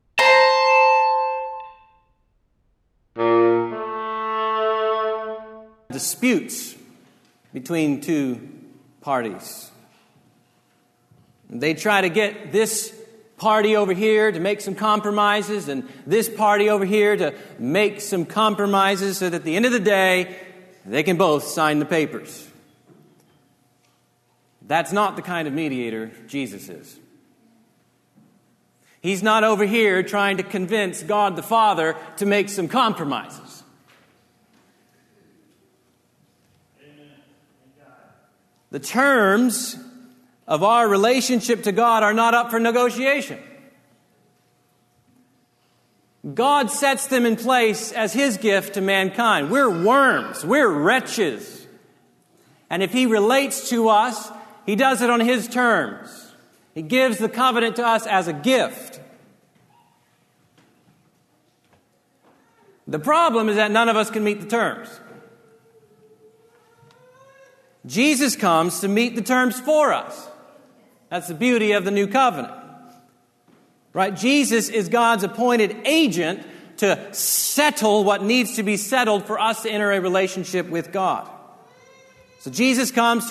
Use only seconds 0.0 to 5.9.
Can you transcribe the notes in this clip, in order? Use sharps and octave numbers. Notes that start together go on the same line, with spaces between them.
C5 A5 A#5
A#2
A3